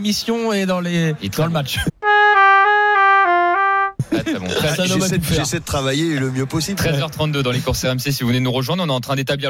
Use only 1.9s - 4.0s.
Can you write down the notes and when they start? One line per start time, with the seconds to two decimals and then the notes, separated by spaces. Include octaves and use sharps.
2.05 G#4
2.35 G4
2.65 G#4
2.95 G4
3.25 F4
3.55 G4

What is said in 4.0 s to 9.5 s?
Très bon. J'essaie de travailler le mieux possible. 13h32 dans les courses RMC si vous venez nous rejoindre on est en train d'établir